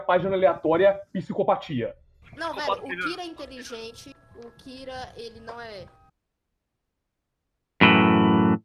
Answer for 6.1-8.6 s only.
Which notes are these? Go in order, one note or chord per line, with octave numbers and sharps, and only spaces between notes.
F#2 A2 D3 E3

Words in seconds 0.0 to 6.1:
página aleatória psicopatia. Não, velho, o. Kira é inteligente. O Kira, ele não é.